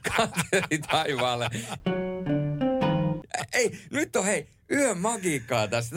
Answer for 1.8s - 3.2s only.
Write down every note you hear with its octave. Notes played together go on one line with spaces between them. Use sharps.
F#3
D3 D4
C4
G2 D#3 F3 A#4 B4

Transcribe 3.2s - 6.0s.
Ei, nyt on hei, yön magiikkaa tässä.